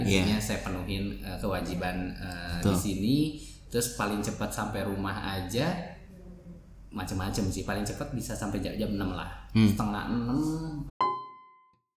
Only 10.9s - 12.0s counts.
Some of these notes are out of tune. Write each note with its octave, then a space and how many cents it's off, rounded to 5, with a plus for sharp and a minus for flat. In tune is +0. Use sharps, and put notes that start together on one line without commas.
C6 -35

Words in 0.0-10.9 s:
Intinya saya penuhin eh, kewajiban eh, di sini. Terus paling cepat sampai rumah aja macam-macam sih. Paling cepat bisa sampai jam, jam 6 lah. Setengah 6